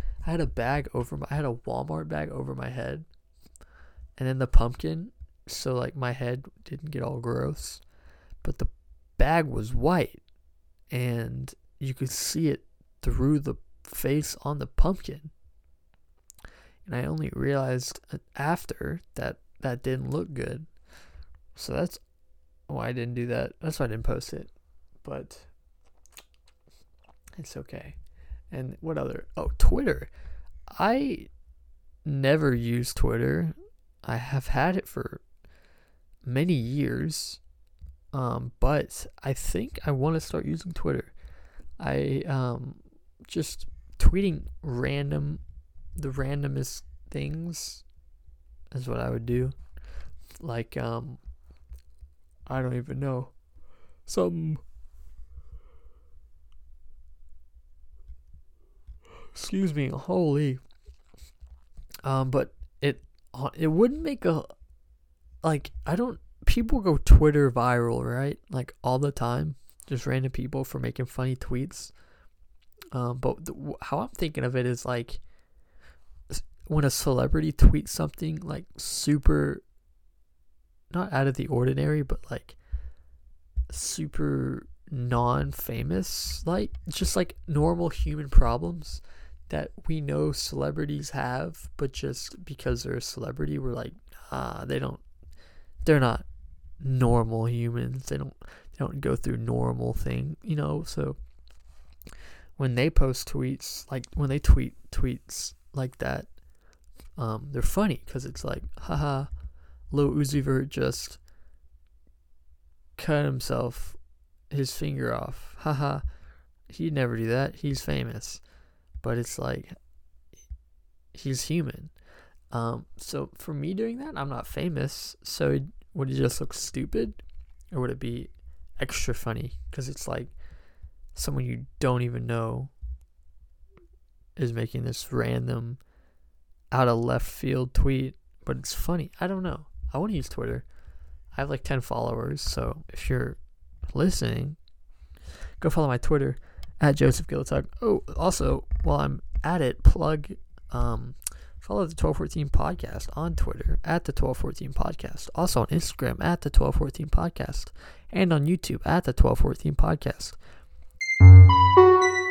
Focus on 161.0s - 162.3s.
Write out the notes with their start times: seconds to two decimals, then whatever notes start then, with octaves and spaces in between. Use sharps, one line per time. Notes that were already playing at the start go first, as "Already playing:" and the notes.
161.01 C7
161.20 F#2
161.49 B5
161.77 F#4
162.02 B6